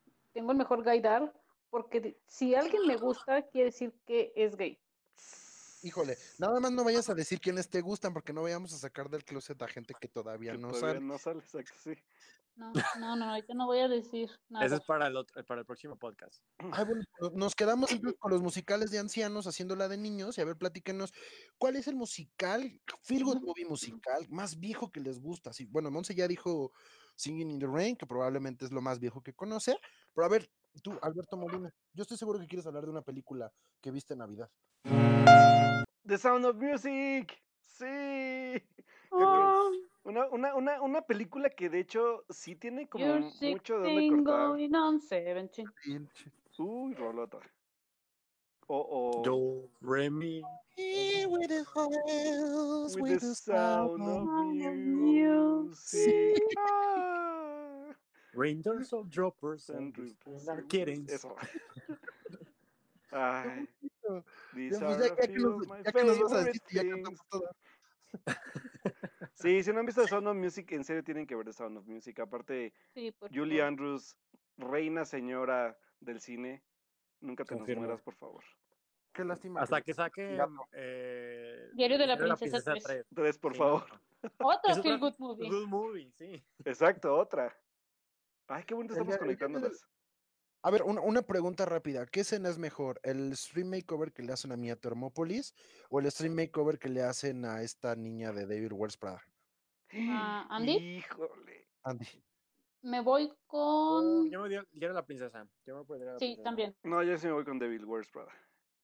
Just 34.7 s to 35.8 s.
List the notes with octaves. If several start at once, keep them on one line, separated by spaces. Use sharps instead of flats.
A#2 C#3
F5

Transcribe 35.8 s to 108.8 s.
The Sound of Music. Sí. Ah, Una, una, una, una película que de hecho sí tiene como you're mucho de dónde 16 cortar. on 17. Uy, rolota. O, o Do, re, mi. Here with the hills, with the sound of sound of music. Ah, Raindrops of droppers and and ripples. not kidding. Eso. Ay, pues, ya- que nos- of my ya que nos vas a decir ya things. cantamos todas. Sí, si no han visto Sound of Music, en serio tienen que ver Sound of Music. Aparte, Sí, Julie favor. Andrews, reina señora del cine. Nunca te nos Confirmo. mueras, por favor. Qué lástima. Hasta que saque. Eh, Diario de la de Diario Princesa tres. 3. Tres, por Sí, favor. no. Otra feel good movie. Good movie, sí. Exacto, otra. Ay, qué bonito estamos conectándolas. A ver, una, una pregunta rápida. ¿Qué escena es mejor? ¿El stream makeover que le hacen a Mia Thermopolis o el stream makeover que le hacen a esta niña de David Wells Prada? Ah, ¿Andy? Híjole. Andy. Me voy con... Yo me dio Diario de la Princesa. Yo me podría la Sí, princesa. también. No, yo sí me voy con Devil Wears Prada.